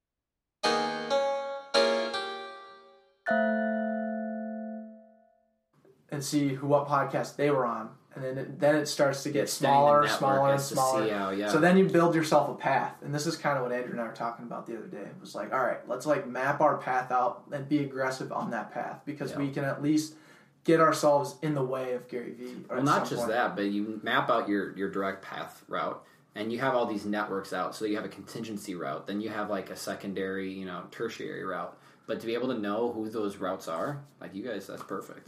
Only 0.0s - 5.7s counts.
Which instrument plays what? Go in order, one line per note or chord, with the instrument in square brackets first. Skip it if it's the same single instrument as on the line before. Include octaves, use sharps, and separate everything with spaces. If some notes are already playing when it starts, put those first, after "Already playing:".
[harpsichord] D#3 A#3 B3 D#4 G#4 D#5
C#4
A#3 C#4 E4 F4 G#4 A#4
G4
[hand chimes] A3 C5 E5 F5 F#6 A6